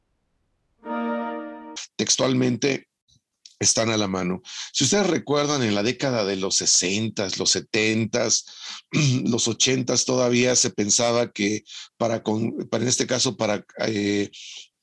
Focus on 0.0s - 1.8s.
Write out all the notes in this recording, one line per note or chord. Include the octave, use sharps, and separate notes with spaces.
A#3 D#4 A#4 D5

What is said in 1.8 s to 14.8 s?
textualmente están a la mano. Si ustedes recuerdan, en la década de los 60, los 70, los 80 todavía se pensaba que para, en este caso, para eh,